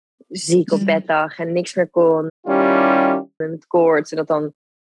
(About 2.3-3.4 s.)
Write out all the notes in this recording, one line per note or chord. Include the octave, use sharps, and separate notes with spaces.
D#3 G3 C#4 E4 F4 G4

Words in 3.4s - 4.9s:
En met koorts. En dat dan